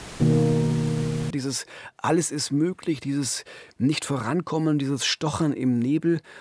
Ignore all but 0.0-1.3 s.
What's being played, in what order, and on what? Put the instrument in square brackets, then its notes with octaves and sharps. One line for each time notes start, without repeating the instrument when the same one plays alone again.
[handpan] B2 D#3 A#3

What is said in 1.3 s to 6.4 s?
Dieses alles ist möglich, dieses nicht vorankommen, dieses Stochern im Nebel.